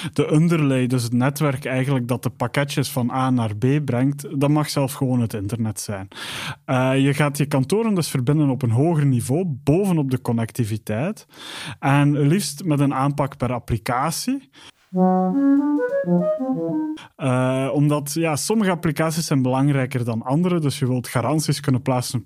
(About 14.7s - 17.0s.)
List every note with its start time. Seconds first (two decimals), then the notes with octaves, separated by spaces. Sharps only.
14.93 F#3
15.32 C#4
15.58 D4
15.77 B4
15.90 C#5
16.05 F3
16.19 D#5
16.39 C4
16.54 E3
16.70 D#4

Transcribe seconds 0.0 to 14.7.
De underlay, dus het netwerk eigenlijk dat de pakketjes van A naar B brengt, dat mag zelf gewoon het internet zijn. Uh, je gaat je kantoren dus verbinden op een hoger niveau, bovenop de connectiviteit. En liefst met een aanpak per applicatie.